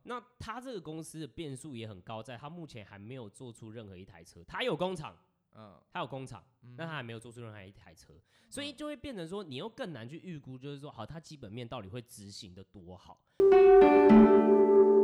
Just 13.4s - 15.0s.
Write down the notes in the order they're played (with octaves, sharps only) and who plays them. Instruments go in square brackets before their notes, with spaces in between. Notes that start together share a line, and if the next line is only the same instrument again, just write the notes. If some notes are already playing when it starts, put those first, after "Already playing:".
Already playing: [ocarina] G4
[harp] F#4
D4
A3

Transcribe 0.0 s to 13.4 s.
那他这个公司的变数也很高，在他目前还没有做出任何一台车，他有工厂，嗯，他有工厂，但他还没有做出任何一台车，所以就会变成说，你又更难去预估，就是说，好，他基本面到底会执行的多好？